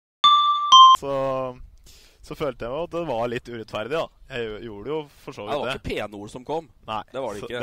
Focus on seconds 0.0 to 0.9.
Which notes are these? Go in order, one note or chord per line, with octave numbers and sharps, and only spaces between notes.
D6
C6